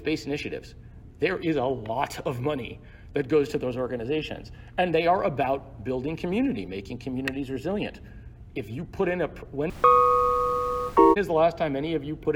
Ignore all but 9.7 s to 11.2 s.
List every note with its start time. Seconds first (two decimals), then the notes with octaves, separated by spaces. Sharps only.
9.84 B4 C#6 D#6
10.97 E4 G4 A#4 A#5 C#6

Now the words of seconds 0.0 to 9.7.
Based Initiatives. There is a lot of money that goes to those organizations, and they are about building community, making communities resilient if you put in a, when